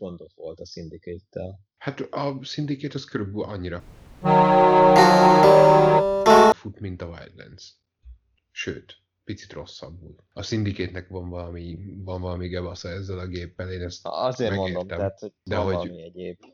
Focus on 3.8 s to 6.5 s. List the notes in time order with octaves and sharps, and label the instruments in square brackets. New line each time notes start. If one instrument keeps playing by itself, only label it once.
[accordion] D#3 F#3
[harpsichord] F3 F#4
G3
[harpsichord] G#3 A3 [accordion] F#4